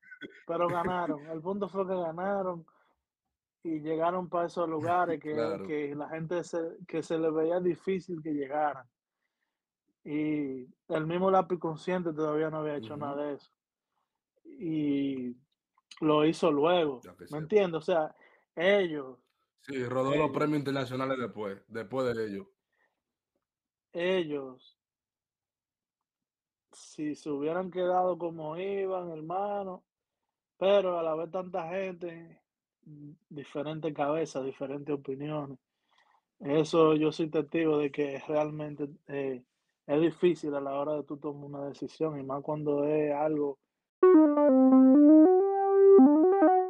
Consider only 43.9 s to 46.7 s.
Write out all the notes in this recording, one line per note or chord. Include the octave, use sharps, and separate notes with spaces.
F#4
D#4
D4
D4
C4
C4
D4
D#4
F#4
G4
C4
D4
D#4
F#4
G4
D#4
F#4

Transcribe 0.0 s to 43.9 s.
pero ganaron. El punto fue que ganaron y llegaron para esos lugares que, Claro. que la gente se, que se les veía difícil que llegaran. Y el mismo lápiz consciente todavía no había hecho nada de eso. Y lo hizo luego. ¿Me sepa. entiendes? O sea, ellos, Sí, rodó los premios internacionales después, después de ellos. ellos, si se hubieran quedado como iban, hermano, pero a la vez tanta gente, diferentes cabezas, diferentes opiniones. Eso yo soy testigo de que realmente eh, es difícil a la hora de tú tomar una decisión y más cuando es algo